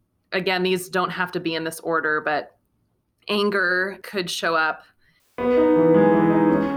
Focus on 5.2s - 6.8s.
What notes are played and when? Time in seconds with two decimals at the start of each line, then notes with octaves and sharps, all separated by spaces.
5.38 B3
5.57 D#4
5.76 E3
5.94 G#3
6.12 E3
6.30 D#4
6.49 C#4